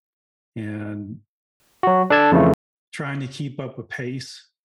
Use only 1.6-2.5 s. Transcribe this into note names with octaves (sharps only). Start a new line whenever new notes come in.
F#3 F#4
D4 A4 A5 G#6
F2 C#3 E3 A3